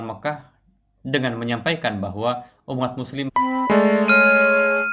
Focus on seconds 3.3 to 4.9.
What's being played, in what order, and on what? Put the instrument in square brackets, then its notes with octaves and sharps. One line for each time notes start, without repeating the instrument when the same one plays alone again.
[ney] C4 [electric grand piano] B5
[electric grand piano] G#3 A3 [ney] D5
[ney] C#5 [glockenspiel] F6 D#7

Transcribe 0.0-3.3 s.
Mekah dengan menyampaikan bahwa umat muslim